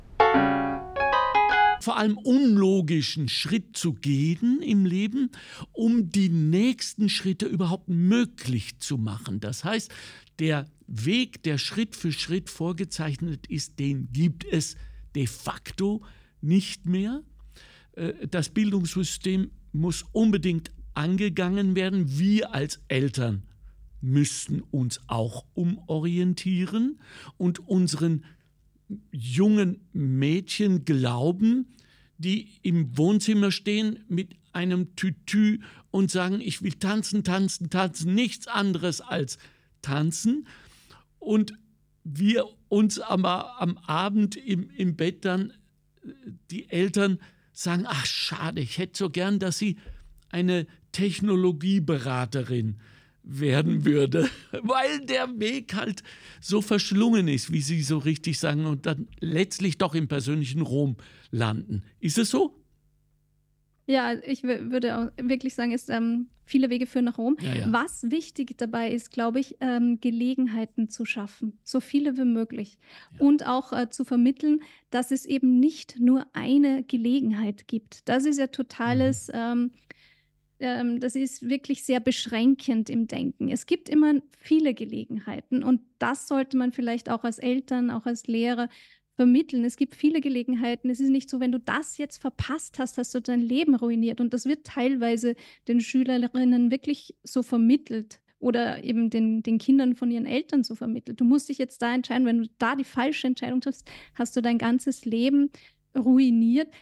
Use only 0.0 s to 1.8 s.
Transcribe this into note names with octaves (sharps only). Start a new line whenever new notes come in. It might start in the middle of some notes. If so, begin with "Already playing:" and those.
F#4 A4 F5 C#6
C#3 G3
C#5 G#5
C5 D#5 B5
G#4 B5
G#4 F#5 G#5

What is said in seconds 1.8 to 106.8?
vor allem unlogischen Schritt zu gehen im Leben, um die nächsten Schritte überhaupt möglich zu machen. Das heißt, der Weg, der Schritt für Schritt vorgezeichnet ist, den gibt es de facto nicht mehr. Äh, das Bildungssystem muss unbedingt angegangen werden. Wir als Eltern müssten uns auch umorientieren und unseren jungen Mädchen glauben, die im Wohnzimmer stehen mit einem Tütü und sagen, ich will tanzen, tanzen, tanzen, nichts anderes als tanzen. Und wir uns aber am Abend im, im Bett dann, die Eltern sagen, ach schade, ich hätte so gern, dass sie eine Technologieberaterin werden würde, weil der Weg halt so verschlungen ist, wie Sie so richtig sagen, und dann letztlich doch im persönlichen Rom landen. Ist es so? Ja, ich würde auch wirklich sagen, es ähm, viele Wege führen nach Rom. Ja, ja. Was wichtig dabei ist, glaube ich, ähm, Gelegenheiten zu schaffen, so viele wie möglich. Ja. Und auch äh, zu vermitteln, dass es eben nicht nur eine Gelegenheit gibt. Das ist ja totales mhm. ähm, ähm, das ist wirklich sehr beschränkend im Denken. Es gibt immer viele Gelegenheiten und das sollte man vielleicht auch als Eltern, auch als Lehrer vermitteln. Es gibt viele Gelegenheiten. Es ist nicht so, wenn du das jetzt verpasst hast, hast du dein Leben ruiniert. Und das wird teilweise den Schülerinnen wirklich so vermittelt oder eben den, den Kindern von ihren Eltern so vermittelt. Du musst dich jetzt da entscheiden, wenn du da die falsche Entscheidung triffst, hast du dein ganzes Leben ruiniert.